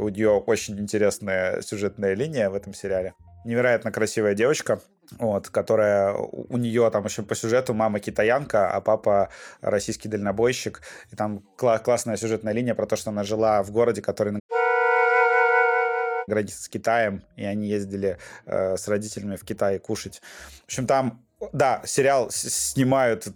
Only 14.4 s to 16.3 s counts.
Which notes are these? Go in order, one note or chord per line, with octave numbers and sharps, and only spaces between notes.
A#4 B4 F#5 A#5